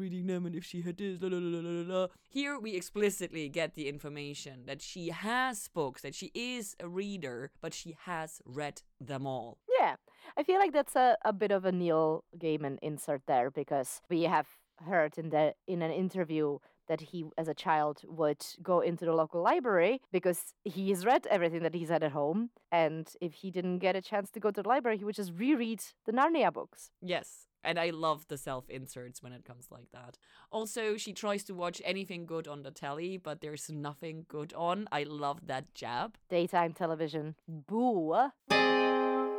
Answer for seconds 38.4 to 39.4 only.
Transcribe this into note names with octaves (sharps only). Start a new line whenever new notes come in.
C4 G#4 D5 D#5